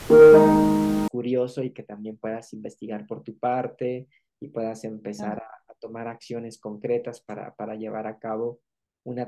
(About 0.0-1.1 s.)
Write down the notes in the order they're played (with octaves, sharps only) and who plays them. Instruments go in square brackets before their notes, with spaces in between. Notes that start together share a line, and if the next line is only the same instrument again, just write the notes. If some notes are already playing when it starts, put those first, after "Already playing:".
[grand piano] D#3 [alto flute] A#4
[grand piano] G#3 D#4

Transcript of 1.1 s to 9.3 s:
curioso y que también puedas investigar por tu parte y puedas empezar a, a tomar acciones concretas para, para llevar a cabo una